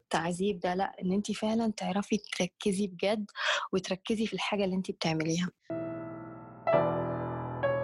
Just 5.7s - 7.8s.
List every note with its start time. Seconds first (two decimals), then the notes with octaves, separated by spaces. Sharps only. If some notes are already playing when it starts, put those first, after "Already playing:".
Already playing: B1 A2 E3 E5
6.67 E5
6.73 E1 E2 B2 D5
7.63 C#5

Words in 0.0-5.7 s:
تعذيب ده لأ إن انت فعلا تعرفي تركزي بجد وتركزي في الحاجة اللي انت بتعمليها.